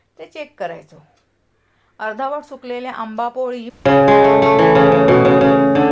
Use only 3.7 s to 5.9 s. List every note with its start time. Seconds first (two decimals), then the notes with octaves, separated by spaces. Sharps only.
3.85 C#3
4.08 G#3
4.24 A3
4.42 A3
4.59 E3
4.75 C#3
4.92 C#3
5.08 B2
5.25 C#3
5.41 C#3
5.75 D3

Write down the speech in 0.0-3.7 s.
ते चेक करायचो. अर्धावट सुकलेल्या आंबा पोळी